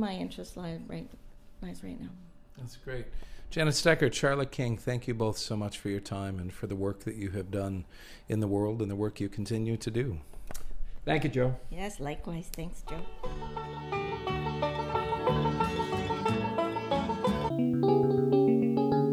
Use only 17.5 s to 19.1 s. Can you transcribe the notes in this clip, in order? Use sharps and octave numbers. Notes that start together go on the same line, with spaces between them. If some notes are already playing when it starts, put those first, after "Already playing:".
Already playing: C#3 E4
B3
C#3
G4
B3 G#4
C#3
G4
C#3
C#4 G4
A#3
A#3
C#4 G#4
D3 G#4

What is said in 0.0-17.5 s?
my interest lies right lies right now. That's great. Janet Stecher, Charlie King, thank you both so much for your time and for the work that you have done in the world and the work you continue to do. Thank you, Joe. Yes, likewise. Thanks, Joe.